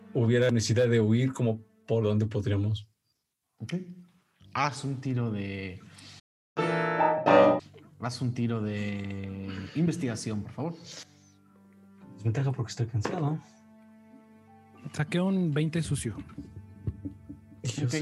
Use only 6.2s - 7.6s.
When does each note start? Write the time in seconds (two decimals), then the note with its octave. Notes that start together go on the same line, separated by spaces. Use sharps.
6.57 A#2 E3 A4
6.98 D#4 G5 A5
7.26 B1 G2 B3 D5 D#5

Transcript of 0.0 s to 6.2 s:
hubiera necesidad de huir, como por dónde podríamos. Ok. Haz un tiro de.